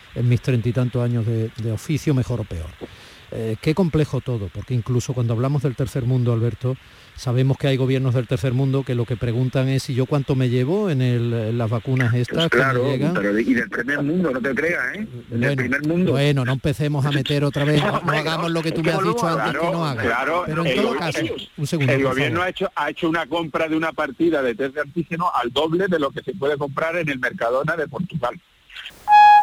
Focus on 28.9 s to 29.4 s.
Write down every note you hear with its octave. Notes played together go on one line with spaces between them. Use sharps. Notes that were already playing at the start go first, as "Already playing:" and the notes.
G#5